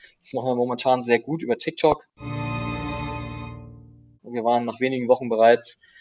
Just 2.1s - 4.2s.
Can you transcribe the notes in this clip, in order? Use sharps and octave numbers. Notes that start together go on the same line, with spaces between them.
A#1 D#2 D3 A4 C6 D#6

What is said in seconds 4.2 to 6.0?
Wir waren nach wenigen Wochen bereits